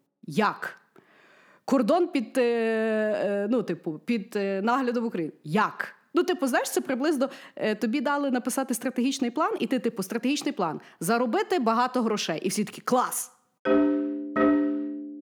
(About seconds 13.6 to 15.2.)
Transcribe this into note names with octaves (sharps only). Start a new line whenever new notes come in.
A3 D4 G4 C5
A3 D4 G4 C5